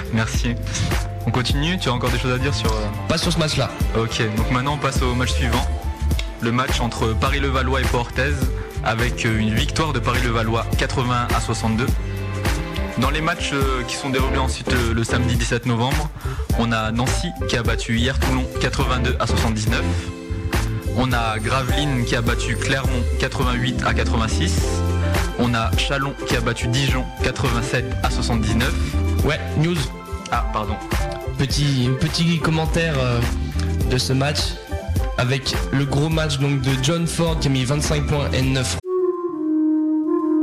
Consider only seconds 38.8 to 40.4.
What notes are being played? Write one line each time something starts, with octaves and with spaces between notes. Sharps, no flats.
F#4
F4
F4
D#4
F4
D#4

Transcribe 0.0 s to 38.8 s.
Merci. On continue, tu as encore des choses à dire sur... euh, Pas sur ce match-là. Ok, donc maintenant on passe au match suivant. Le match entre Paris-Levallois et Port-Orthez avec une victoire de Paris-Levallois 81 à 62. Dans les matchs euh, qui sont déroulés ensuite le, le samedi 17 novembre, on a Nancy qui a battu hier Toulon 82 à 79. On a Gravelines qui a battu Clermont 88 à 86. On a Chalon qui a battu Dijon 87 à 79. Ouais, news. Ah, pardon. Petit, petit commentaire euh, de ce match avec le gros match donc de John Ford qui a mis 25 points et 9